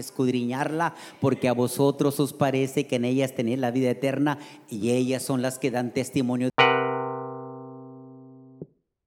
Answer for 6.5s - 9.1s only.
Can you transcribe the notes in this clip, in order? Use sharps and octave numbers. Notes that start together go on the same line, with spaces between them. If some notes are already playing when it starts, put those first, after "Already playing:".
C3 A#4 B4 F#5